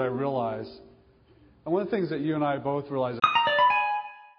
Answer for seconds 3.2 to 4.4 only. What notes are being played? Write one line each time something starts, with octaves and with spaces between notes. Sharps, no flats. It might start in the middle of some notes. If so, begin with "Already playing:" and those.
D#6
A#5
D5
B5
G#5